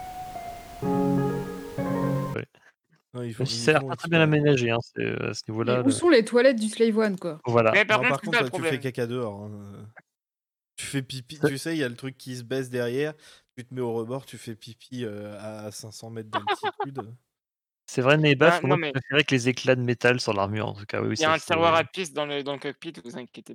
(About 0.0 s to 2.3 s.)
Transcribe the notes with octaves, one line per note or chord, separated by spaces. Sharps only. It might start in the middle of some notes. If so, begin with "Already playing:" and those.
Already playing: F#5
F5
C#3 F#3 C#4 G#4
G#4
A#4
C#3 F#3 C#4 C#5
C5
A#4
C5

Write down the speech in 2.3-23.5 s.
Ouais. Non, ça a l'air font pas très bien aménagé, hein, c'est, euh, à ce Mais niveau-là. où le- sont les toilettes du Slave One, quoi? Voilà. Mais par Non, contre, par c'est contre, ça le tu fais caca dehors. hein. Tu fais pipi, tu sais, il y a le truc qui se baisse derrière, tu te mets au rebord, tu fais pipi euh, à 500 mètres d'altitude. C'est vrai, Neba, Ah, je mais- préférais que les éclats de métal sur l'armure, en tout cas. Oui, Il y a un tiroir à pisse dans le, dans le cockpit, vous inquiétez